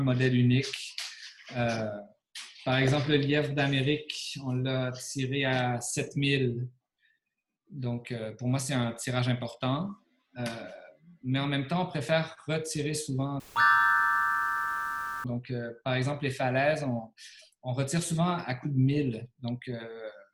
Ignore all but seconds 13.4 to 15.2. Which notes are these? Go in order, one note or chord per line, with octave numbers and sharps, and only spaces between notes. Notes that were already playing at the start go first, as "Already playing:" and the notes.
A#5 D6 E6 F#6 G6 A6